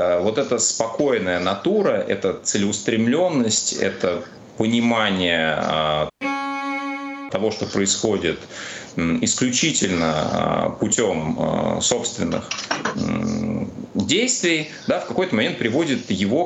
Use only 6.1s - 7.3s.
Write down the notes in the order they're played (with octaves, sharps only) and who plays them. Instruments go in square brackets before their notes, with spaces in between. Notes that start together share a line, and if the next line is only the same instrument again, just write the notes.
[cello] C#4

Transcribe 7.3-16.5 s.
того, что происходит исключительно путем собственных действий, да, в какой-то момент приводит его